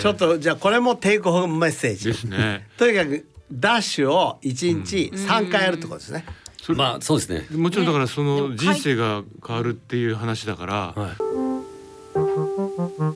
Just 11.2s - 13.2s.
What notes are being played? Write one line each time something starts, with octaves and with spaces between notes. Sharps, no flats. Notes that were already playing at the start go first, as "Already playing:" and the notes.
Already playing: G4 A4
C4 A4
D#3 G4
D#3
G3
F3
D#3